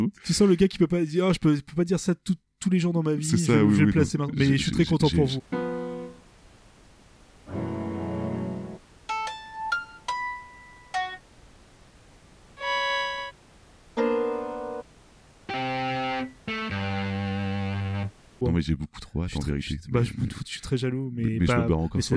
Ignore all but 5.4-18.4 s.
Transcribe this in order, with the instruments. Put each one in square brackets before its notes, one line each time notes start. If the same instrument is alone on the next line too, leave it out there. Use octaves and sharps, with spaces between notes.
[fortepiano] F3 B3
[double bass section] F#2 B2 E3 F#3 G#3 A3
[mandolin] A4
A5
F6
B5
F#4
[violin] C#5 B5
[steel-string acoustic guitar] A#3 B3 D4 A#4 C5
[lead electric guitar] C4 G4
A3
G2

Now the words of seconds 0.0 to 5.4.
tout. tu sens le gars qui peut pas dire, ah, je peux, je peux pas dire ça tout- tous les jours dans ma vie. Je, vais oui, placer non. maintenant. Mais je suis très content pour vous.